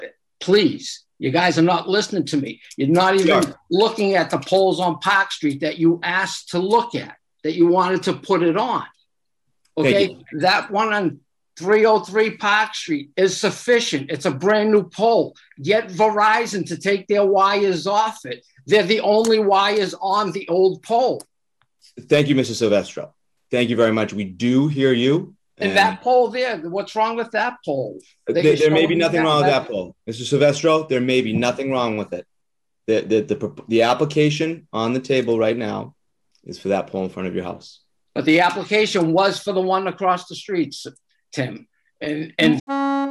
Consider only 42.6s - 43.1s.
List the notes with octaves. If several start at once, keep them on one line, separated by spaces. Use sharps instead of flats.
C#4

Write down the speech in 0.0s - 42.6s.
Please, you guys are not listening to me. You're not even Yeah. looking at the poles on Park Street that you asked to look at, that you wanted to put it on. Okay, that one on 303 Park Street is sufficient. It's a brand new pole. Get Verizon to take their wires off it. They're the only wires on the old pole. Thank you, Mrs. Silvestro. Thank you very much. We do hear you. And that pole there, what's wrong with that pole? They there, there may be nothing wrong with that pole, Mr. Silvestro. There may be nothing wrong with it. The, the the the application on the table right now is for that pole in front of your house. But the application was for the one across the streets, Tim. And, and hmm.